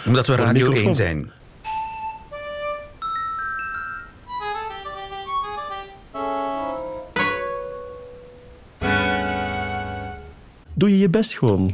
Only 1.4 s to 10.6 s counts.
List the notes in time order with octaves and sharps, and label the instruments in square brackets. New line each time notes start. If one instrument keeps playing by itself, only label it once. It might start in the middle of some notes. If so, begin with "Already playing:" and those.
[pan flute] A5
[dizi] D5
[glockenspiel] E6
A#6
G6
E7
F6
[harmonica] B5
G#4
A4
G4
D5
G4
G4
C#6
G#4
D5
G4
[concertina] C#4 E5 [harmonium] G#4 A4
[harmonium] F3 D#4 E4
[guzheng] B4 C#5
[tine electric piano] D2 G#4 F6 [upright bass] G2 [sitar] A3 B3 C#4 [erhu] F#5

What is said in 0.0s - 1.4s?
Omdat we Radio microfoon. 1 zijn.